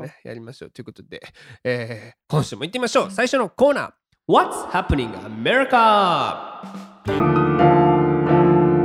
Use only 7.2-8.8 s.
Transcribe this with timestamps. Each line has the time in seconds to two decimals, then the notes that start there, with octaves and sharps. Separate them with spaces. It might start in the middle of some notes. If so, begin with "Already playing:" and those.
Already playing: D#2 D3 F3 A3 D6 D#6
7.36 D#6
7.59 D#2 D3 F3 A3 F5
8.26 D#2 D3 F3 A3